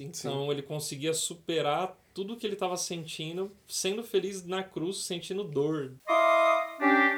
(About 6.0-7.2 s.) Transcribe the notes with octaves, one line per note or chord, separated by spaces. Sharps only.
E4 D#5 F5 C6 D6 D#6
C#4 D4 G4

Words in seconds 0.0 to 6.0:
Então, ele conseguia superar tudo que ele estava sentindo, sendo feliz na cruz, sentindo dor.